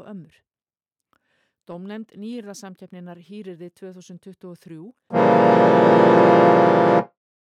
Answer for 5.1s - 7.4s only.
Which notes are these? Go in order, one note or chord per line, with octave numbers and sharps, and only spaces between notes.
A#2 C#3 E3 F3 G3 A#3